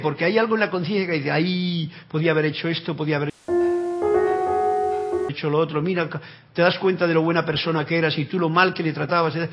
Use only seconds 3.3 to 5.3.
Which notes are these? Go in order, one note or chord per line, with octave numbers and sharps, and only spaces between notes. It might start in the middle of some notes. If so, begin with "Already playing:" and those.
F4
G#4
F#4
G#4
F#4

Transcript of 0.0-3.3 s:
Porque hay algo en la conciencia que dice, ahí podía haber hecho esto, podía haber